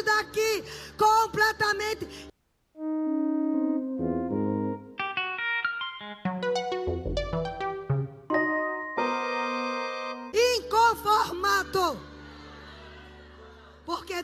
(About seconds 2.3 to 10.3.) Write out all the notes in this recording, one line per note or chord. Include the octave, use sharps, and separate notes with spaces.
D#4
C#4
C4
E2 F4
G#2 A#4
G4
F#4
A#4
F6
C6
G#3
F#3
B4
F#5
F#4
F2
G1
D5
E3
G5
G4
C#3
D#4 F#4 D#5 C6 A#6
B3 A#4 C5 D#5 D6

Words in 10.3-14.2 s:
inconformado. Porque